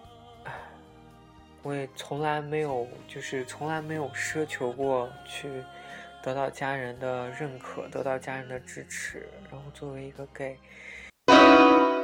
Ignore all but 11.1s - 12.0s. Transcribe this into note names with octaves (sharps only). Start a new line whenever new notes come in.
C#4 D#4 E4 F#4 B4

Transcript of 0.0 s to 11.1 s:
唉，我也从来没有，就是从来没有奢求过去。得到家人的认可，得到家人的支持，然后作为一个 gay，